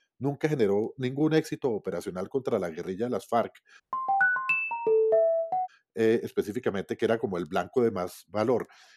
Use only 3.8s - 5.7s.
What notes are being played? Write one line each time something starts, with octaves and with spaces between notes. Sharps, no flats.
C6
G5
F#6
C6
E7
A#5
A4
E5
F#5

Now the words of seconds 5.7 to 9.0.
eh, específicamente que era como el blanco de más valor.